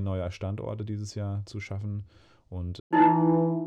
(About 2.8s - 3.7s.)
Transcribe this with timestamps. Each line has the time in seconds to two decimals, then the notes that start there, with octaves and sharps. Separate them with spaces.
2.93 E3 D#4 E4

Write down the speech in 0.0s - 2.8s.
neue Standorte dieses Jahr zu schaffen und